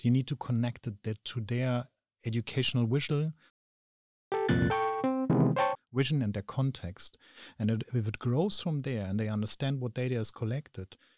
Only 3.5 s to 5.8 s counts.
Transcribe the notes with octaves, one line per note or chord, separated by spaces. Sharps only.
G4 A4
C2 F2 A#2 F#6 A6
A4 G5 C#6
C4
C3 D#3 E3 G#3 B3
C5 C#5 G5 A5 C#6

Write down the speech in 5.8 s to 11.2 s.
vision and their context. And it, if it grows from there and they understand what data is collected,